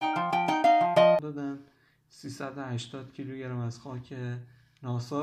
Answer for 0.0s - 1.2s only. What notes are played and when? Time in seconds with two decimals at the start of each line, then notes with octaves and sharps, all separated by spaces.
0.01 D#4 G5
0.16 F3
0.32 F3 G5
0.48 D#4 G5
0.64 D#4 F5
0.81 F3
0.96 F3 D#5